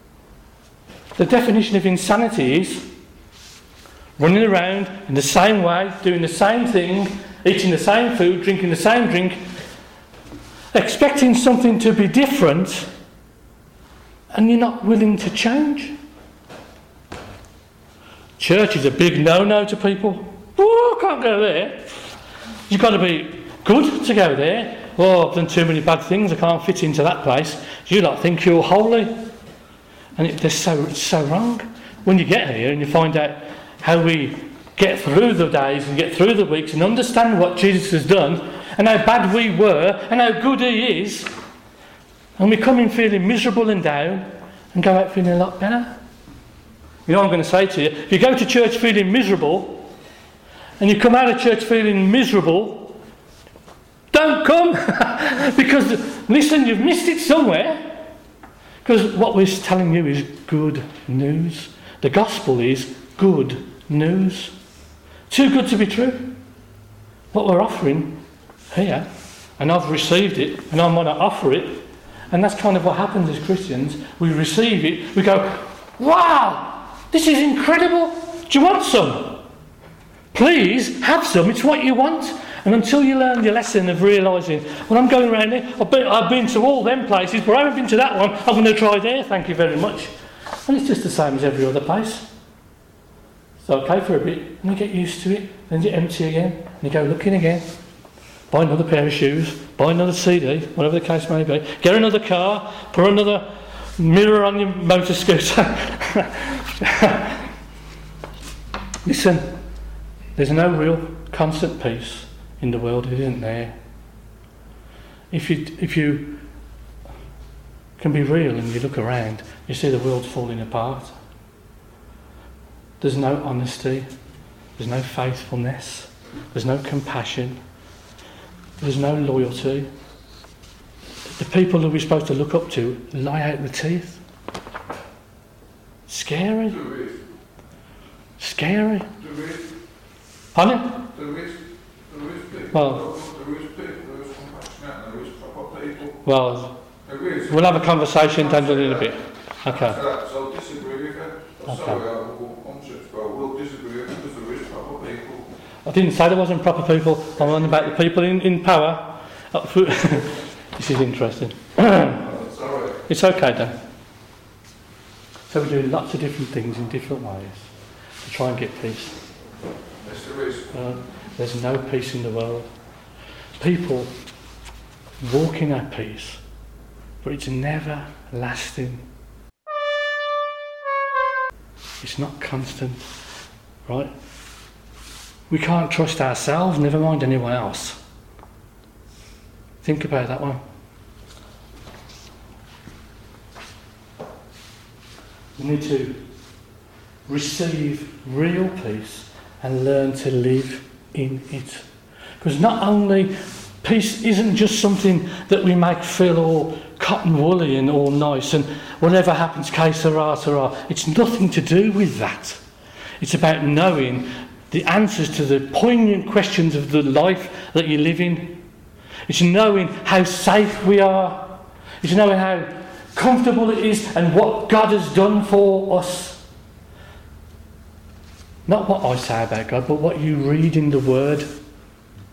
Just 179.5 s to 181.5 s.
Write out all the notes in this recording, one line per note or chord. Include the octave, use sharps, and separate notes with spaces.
D5
C#5
C5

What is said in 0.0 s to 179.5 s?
The definition of insanity is running around in the same way, doing the same thing, eating the same food, drinking the same drink, expecting something to be different, and you're not willing to change. Church is a big no no to people. Oh, I can't go there. You've got to be good to go there. Oh, I've done too many bad things, I can't fit into that place. You lot think you're holy. And it, they're so, so wrong. When you get here and you find out how we get through the days and get through the weeks and understand what Jesus has done and how bad we were and how good He is, and we come in feeling miserable and down, and go out feeling a lot better. You know what I'm going to say to you? If you go to church feeling miserable and you come out of church feeling miserable, don't come because listen, you've missed it somewhere. Because what we're telling you is good news. The gospel is good news. Too good to be true. What we're offering here, and I've received it, and I'm going to offer it, and that's kind of what happens as Christians. We receive it, we go, wow, this is incredible. Do you want some? Please have some, it's what you want. And until you learn your lesson of realising, well, I'm going around here, I've been, I've been to all them places, but I haven't been to that one, I'm going to try there, thank you very much. And it's just the same as every other place. It's okay for a bit, and you get used to it, then you empty again, and you go looking again. Buy another pair of shoes, buy another CD, whatever the case may be. Get another car, put another mirror on your motor scooter. Listen, there's no real constant peace in the world, it isn't there. If you, if you can be real and you look around, you see the world's falling apart. There's no honesty, there's no faithfulness, there's no compassion, there's no loyalty. The people that we're supposed to look up to lie out the teeth. Scary. Scary. Pardon? Well, well, we'll have a conversation down in a bit. Okay. So disagree with you. Okay. Sorry, I will, I'm sure, but we'll disagree with you because there is proper people. I didn't say there wasn't proper people. I'm on about the people in, in power. Uh, this is interesting. Right. It's okay then. So we're doing lots of different things in different ways to try and get peace. Yes, there is. Uh, there's no peace in the world. People walk in at peace, but it's never lasting.